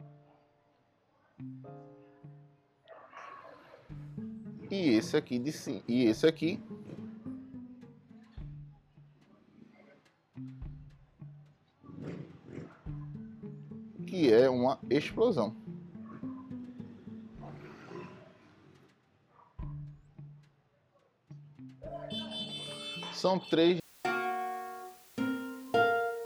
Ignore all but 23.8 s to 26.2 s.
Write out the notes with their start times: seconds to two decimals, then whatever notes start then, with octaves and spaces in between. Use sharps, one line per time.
24.05 A#3 F#4
25.18 C4 A#4
25.74 A#4 F5